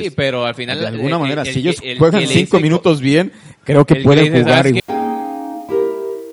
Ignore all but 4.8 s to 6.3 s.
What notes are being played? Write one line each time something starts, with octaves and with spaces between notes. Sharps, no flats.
A#3 C#4 D#4 G#4 F5 G5
E4 G4 A#4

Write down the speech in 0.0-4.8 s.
Sí, pero al final... de alguna el- manera, el- si ellos el- juegan que cinco minutos bien, creo que pueden dice, jugar "¿Sabes qué?